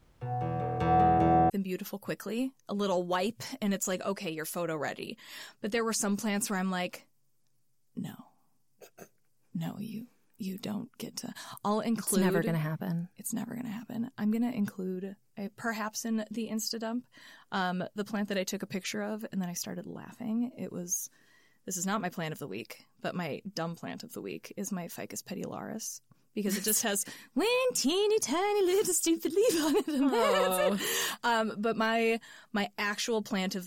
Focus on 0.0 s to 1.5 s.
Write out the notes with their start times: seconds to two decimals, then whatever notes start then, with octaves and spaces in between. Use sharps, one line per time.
0.21 B2
0.41 E2
0.60 E1
0.80 E2
0.99 G#3
1.20 E2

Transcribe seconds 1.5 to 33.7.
them beautiful quickly, a little wipe and it's like, okay, you're photo ready. But there were some plants where I'm like, no. No, you you don't get to I'll include It's never going to happen. it's never going to happen. I'm going to include, uh, perhaps in the Insta dump, um, the plant that I took a picture of and then I started laughing. It was, this is not my plant of the week, but my dumb plant of the week is my Ficus petiolaris. Because it just has one teeny tiny little stupid leaf on it. And that's it. Um, but my my actual plant of